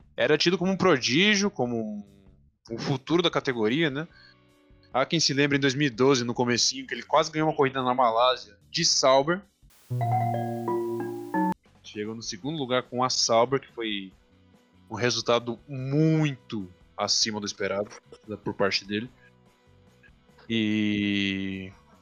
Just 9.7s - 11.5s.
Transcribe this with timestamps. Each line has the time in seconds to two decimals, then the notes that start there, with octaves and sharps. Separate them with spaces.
9.90 B2
10.01 A#2 F5
10.12 F#5
10.20 F5
10.34 D5
10.68 F4
11.00 D4
11.34 F#3 D#4